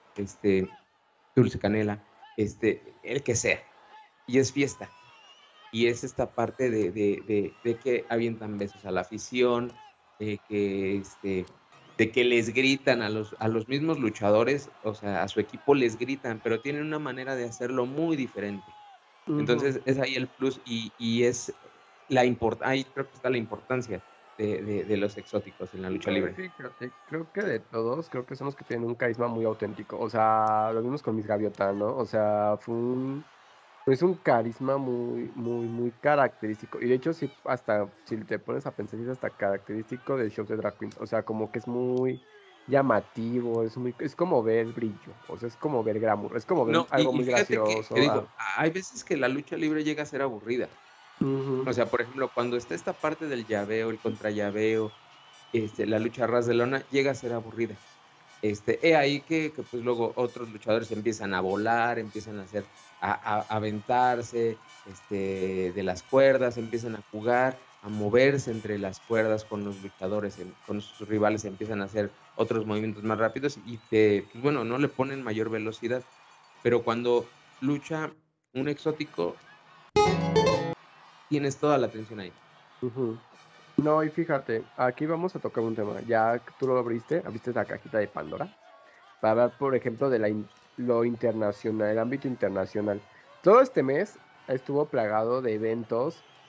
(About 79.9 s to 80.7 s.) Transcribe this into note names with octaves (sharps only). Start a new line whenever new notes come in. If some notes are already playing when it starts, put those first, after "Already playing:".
G#4
F#2 C#3 E3 F#4
G#4
A4
C5
C#3 E3 A4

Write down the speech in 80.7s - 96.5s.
tienes toda la atención ahí. No, y fíjate, aquí vamos a tocar un tema. Ya tú lo abriste, abriste la cajita de Pandora. Para hablar, por ejemplo, de la lo internacional, el ámbito internacional. Todo este mes estuvo plagado de eventos